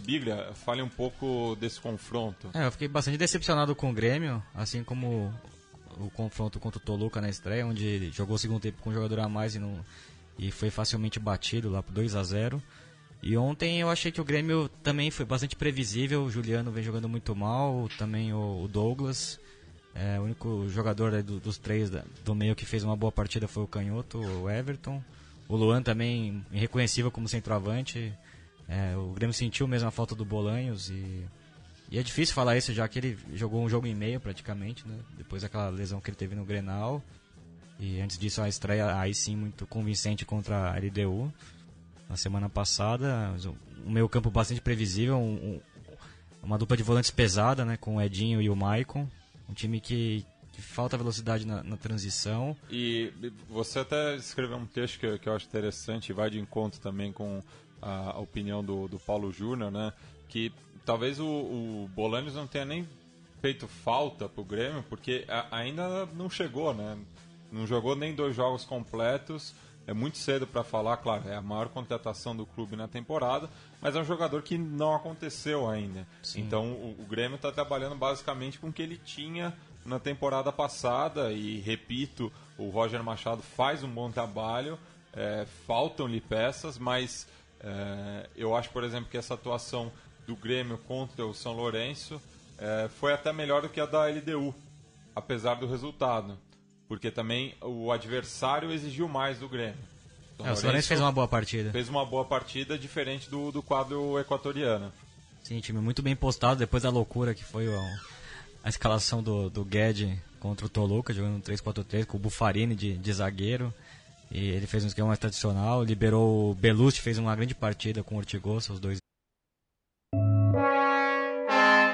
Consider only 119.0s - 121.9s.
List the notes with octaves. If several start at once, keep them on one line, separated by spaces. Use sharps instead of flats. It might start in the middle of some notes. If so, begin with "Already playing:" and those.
G#2 C#4 E5
C#4 B4 D5
G#3 C4 A5